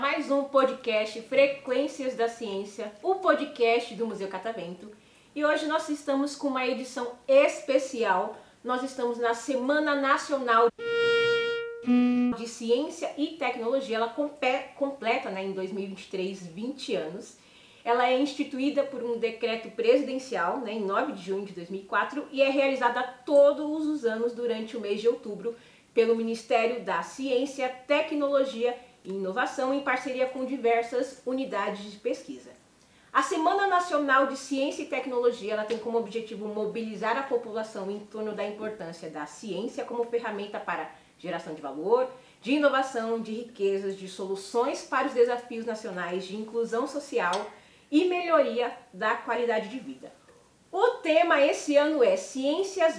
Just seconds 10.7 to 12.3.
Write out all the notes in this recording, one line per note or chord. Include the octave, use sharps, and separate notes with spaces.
A#4
B3